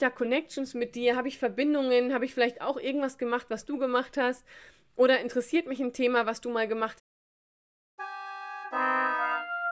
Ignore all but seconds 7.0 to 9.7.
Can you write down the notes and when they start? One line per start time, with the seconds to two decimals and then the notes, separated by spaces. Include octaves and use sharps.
7.99 G4 G#5
8.72 B3 C4 D#4 E5
9.19 F5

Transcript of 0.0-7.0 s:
da Connections mit dir, habe ich Verbindungen, habe ich vielleicht auch irgendwas gemacht, was du gemacht hast oder interessiert mich ein Thema, was du mal gemacht